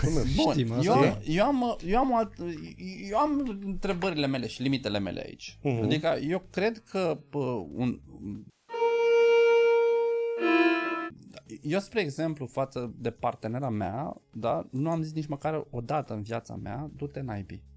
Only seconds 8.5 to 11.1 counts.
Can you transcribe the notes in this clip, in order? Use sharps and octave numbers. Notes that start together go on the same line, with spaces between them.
A#4
E4 F4